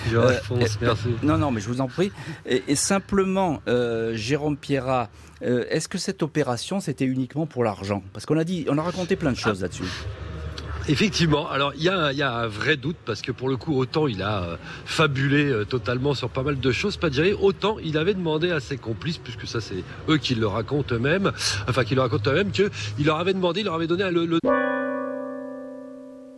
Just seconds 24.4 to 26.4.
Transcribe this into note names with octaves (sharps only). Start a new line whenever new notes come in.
C4 B4 C#5 D5